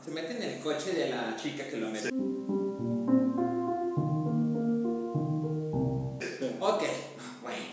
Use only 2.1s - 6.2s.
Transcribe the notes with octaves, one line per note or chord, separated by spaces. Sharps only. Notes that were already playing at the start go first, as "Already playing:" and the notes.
Already playing: C4
G3
G3
A#2
C4
F4
F4
D#3
A#3
A#3
F4
D#3
A#4
C2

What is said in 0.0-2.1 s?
Se mete en el coche de la chica que lo mete.